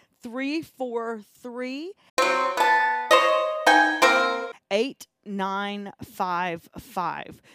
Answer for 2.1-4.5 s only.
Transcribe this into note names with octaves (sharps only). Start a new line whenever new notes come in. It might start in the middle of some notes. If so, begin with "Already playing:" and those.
F#3 C4
B3 A5
C5 C#5 D#5
D#4 G5 G#5
A#3 C4 A#4